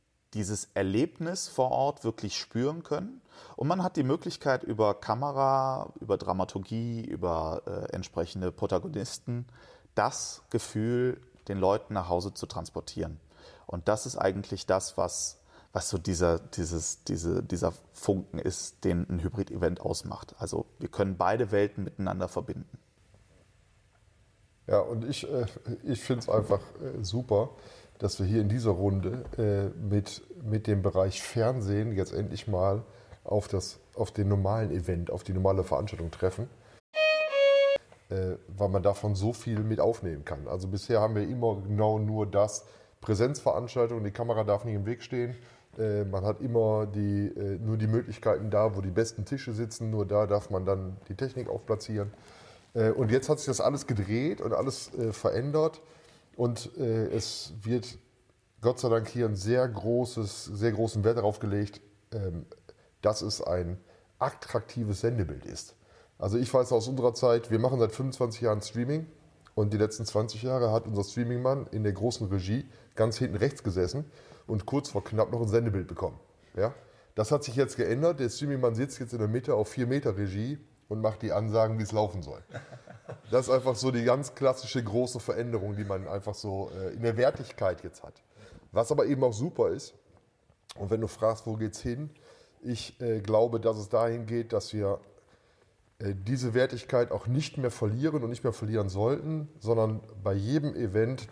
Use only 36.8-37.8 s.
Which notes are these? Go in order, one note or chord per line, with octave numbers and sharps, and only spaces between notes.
D#5
C#5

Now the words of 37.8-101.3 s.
äh, weil man davon so viel mit aufnehmen kann. Also bisher haben wir immer genau nur das, Präsenzveranstaltung, die Kamera darf nicht im Weg stehen. Äh, man hat immer die, äh, nur die Möglichkeiten da, wo die besten Tische sitzen, nur da darf man dann die Technik aufplatzieren. Äh, und jetzt hat sich das alles gedreht und alles äh, verändert. Und äh, es wird Gott sei Dank hier ein sehr großes, sehr großen Wert darauf gelegt, ähm, dass es ein attraktives Sendebild ist. Also ich weiß aus unserer Zeit, wir machen seit 25 Jahren Streaming und die letzten 20 Jahre hat unser Streamingmann in der großen Regie ganz hinten rechts gesessen und kurz vor knapp noch ein Sendebild bekommen. Ja? Das hat sich jetzt geändert. Der Streamingmann sitzt jetzt in der Mitte auf 4 Meter Regie und macht die Ansagen, wie es laufen soll. Das ist einfach so die ganz klassische große Veränderung, die man einfach so äh, in der Wertigkeit jetzt hat. Was aber eben auch super ist, und wenn du fragst, wo geht's hin, ich äh, glaube, dass es dahin geht, dass wir diese Wertigkeit auch nicht mehr verlieren und nicht mehr verlieren sollten, sondern bei jedem Event,